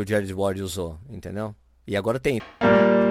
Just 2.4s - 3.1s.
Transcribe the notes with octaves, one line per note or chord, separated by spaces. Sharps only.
A#2 G3 A#3